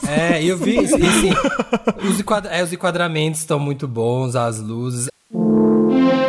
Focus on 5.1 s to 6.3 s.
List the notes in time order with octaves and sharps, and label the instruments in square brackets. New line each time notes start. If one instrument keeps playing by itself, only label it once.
[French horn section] D#3 F3 A3
[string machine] C4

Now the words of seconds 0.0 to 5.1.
É, eu vi, e sim, os, enquadra- é, os enquadramentos estão muito bons, as luzes.